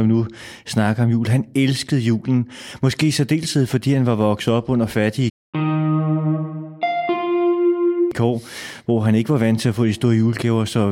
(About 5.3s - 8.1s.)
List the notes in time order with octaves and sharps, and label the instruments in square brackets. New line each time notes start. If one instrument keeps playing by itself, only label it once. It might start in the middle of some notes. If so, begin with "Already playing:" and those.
[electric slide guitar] D#3
F5
F4